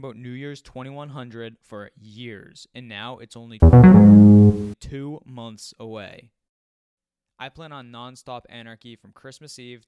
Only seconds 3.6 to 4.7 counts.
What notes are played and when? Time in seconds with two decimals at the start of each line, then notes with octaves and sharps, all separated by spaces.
3.62 E2
3.73 B2
3.83 F#3
3.94 G#2